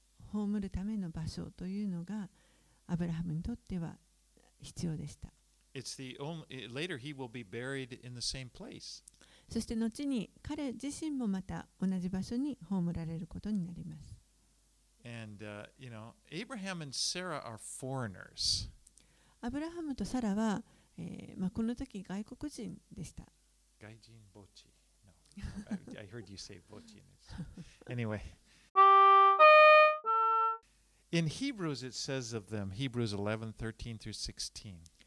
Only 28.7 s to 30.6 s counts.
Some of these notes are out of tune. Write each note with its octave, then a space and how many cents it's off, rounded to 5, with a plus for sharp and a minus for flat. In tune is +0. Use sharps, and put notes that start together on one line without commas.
G4 +0
D#5 -25
A4 +30